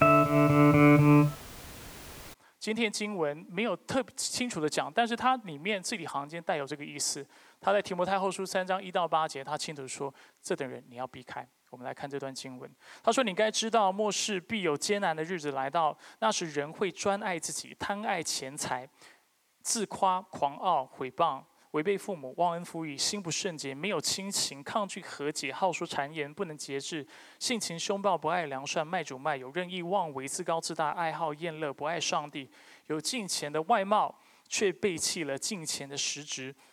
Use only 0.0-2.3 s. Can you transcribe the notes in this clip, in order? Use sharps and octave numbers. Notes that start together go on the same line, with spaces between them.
D3 E5
D3
D3
D3
D3